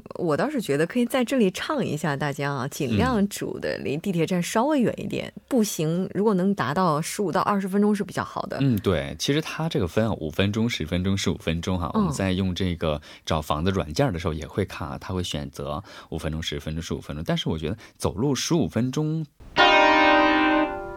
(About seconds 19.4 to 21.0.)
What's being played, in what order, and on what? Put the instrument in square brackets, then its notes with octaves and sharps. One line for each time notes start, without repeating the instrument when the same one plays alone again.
[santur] G3 F4 [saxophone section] C4 D4 [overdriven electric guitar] D#4